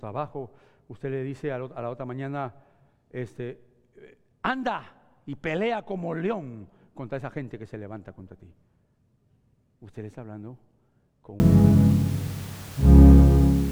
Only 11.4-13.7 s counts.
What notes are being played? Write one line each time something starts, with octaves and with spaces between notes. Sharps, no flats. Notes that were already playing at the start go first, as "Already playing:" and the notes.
Already playing: G1 F2 C#3 E3 G#3
C#2 C#3 F3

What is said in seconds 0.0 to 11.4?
trabajo, usted le dice a, la otra mañana, este, anda y pelea como león contra esa gente que se levanta contra ti. Usted le está hablando con